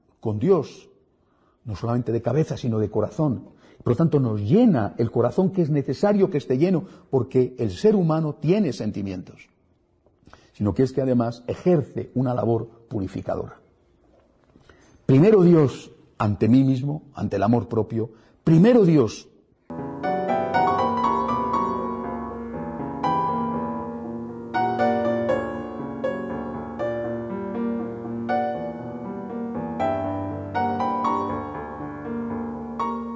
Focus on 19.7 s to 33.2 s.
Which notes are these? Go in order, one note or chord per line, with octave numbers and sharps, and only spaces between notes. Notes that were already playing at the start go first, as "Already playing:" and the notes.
Already playing: E2 B3
C#3
F#3 D5 F#5
B3 E5 G5
E2 F#5 A#5
C#6
A#3 G5 B5
B5
C#2 A#5 C#6
B2 B5 D6
F#3 A#5 C#6
A#3
C#2
A#3
E2
C#3
E3 G5 B5
A#3
E2
A#3
A#2
A#3
A#2 F#5 A#5
A#3 D5 F#5
A#2 D5
D2 C#5
D2
C#3
F#3 C#5
D2
D2
A#2 D5
A#2
G3
A#3
A#2
A#2
A#3 D5 F#5
E2
B2
G3
A#3
E2
G2 E5 G5
G2
D3
A#3 F#5 A#5
G2 G5 B5
G2 A#5 C#6
D2
D2
D3
A#3
D2
D2
A#3 A#5 C#6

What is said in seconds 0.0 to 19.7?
con Dios, no solamente de cabeza, sino de corazón. Por lo tanto, nos llena el corazón que es necesario que esté lleno, porque el ser humano tiene sentimientos, sino que es que además ejerce una labor purificadora. Primero Dios ante mí mismo, ante el amor propio, primero Dios